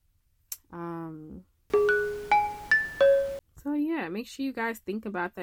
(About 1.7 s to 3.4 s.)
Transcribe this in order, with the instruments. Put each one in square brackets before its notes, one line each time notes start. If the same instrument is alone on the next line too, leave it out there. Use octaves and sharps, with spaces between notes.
[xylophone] G#4
F#6
G#5
A6
C#5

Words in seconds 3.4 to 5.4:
so yeah, make sure you guys think about that.